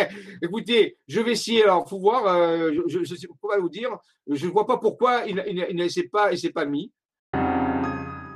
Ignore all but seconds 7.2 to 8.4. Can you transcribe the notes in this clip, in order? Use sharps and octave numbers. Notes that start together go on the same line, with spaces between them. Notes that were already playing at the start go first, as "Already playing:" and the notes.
F2 C#3 G3 D#4 F#5
D#6 G#6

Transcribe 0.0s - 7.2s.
écoutez, je vais essayer. Alors, il faut voir. Euh, je ne sais pas vous dire. Je ne vois pas pourquoi il, ne s'est pas, il s'est pas mis.